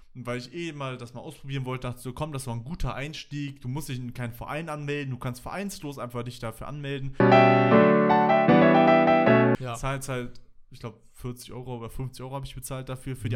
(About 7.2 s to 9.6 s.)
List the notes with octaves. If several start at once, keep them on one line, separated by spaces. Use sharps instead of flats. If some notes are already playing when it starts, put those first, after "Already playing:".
Already playing: B2 G3 C#4
E5 G5
D3 F#3 A3 D4
F#5 A5
E5 G5
E3 G3 B3 D4 D5 F#5
C#5 E5
E5 G5
E5 G5
E5 G5
B2 A3 C#4 C#5 E5